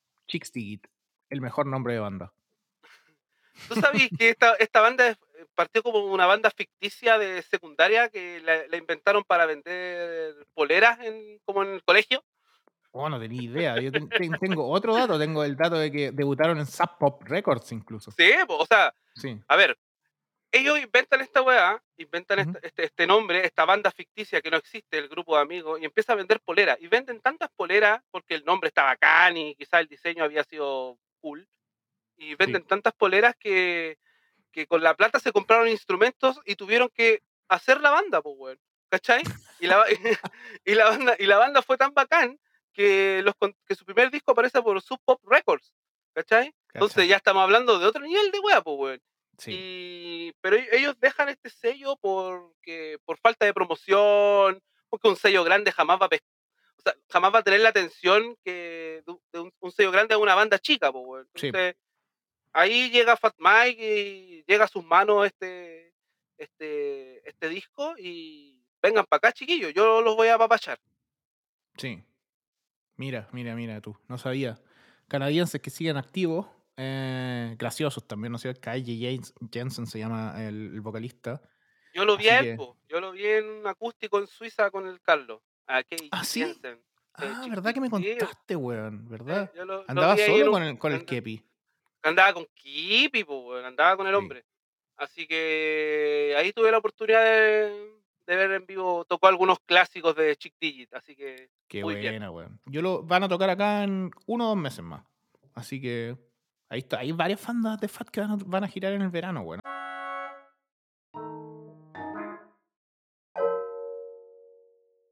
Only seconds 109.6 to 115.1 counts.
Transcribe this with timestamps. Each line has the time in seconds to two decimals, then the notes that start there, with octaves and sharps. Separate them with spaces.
109.65 C#4 C#5 E5 F#5
111.14 D#3 A3 A#5
111.95 F#2 D#4 A6
112.14 G#3 E4 F4
113.36 F#4 A#4 C#5 F5 A5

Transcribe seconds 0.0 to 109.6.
Chicks Digit, el mejor nombre de banda. ¿Tú sabías que esta, esta banda eh, partió como una banda ficticia de secundaria que la, la inventaron para vender poleras en, como en el colegio? Oh, no tenía idea. Yo ten- ten- tengo otro dato. Tengo el dato de que debutaron en Sub Pop Records incluso. Sí, o sea, Sí. a ver, ellos inventan esta weá, inventan esta- este, este nombre, esta banda ficticia que no existe, el grupo de amigos, y empieza a vender poleras. Y venden tantas poleras porque el nombre está bacán y quizás el diseño había sido cool. Y venden tantas poleras que, que con la plata se compraron instrumentos y tuvieron que hacer la banda, pues, weón. ¿Cachai? Y la, y, la banda, y la banda fue tan bacán que, los, que su primer disco aparece por Sub Pop Records. ¿Cachai? Entonces Cacha. ya estamos hablando de otro nivel de weá, pues, weón. Sí. Y, pero e- ellos dejan este sello porque, por falta de promoción, porque un sello grande jamás va a o sea, jamás va a tener la atención que de, un- sello grande a una banda chica, pues. Sí. Entonces, ahí llega Fat Mike y llega a sus manos este, este, este disco y vengan para acá, chiquillos, yo los voy a apapachar. Sí. Mira, mira, mira tú. No sabía. Canadienses que siguen activos. Eh, graciosos también, ¿no? Kyle James- Jensen se llama el, el vocalista. Yo lo vi a él, yo lo vi en un acústico en Suiza con el Carlos. A ¿Ah, sí? Jensen. Ah, ¿verdad que me contaste, weón? ¿Verdad? Eh, lo- Andaba solo con el, con el Kepi. Andaba con Kipi, po, weón, andaba con el Sí. hombre. Así que ahí tuve la oportunidad de, de ver en vivo, tocó algunos clásicos de Chick Digit, así que Qué Muy bien. buena, weón. Yo lo van a tocar acá en uno o dos meses más. Así que ahí está. Hay varias bandas de Fat que van a, van a girar en el verano, weón.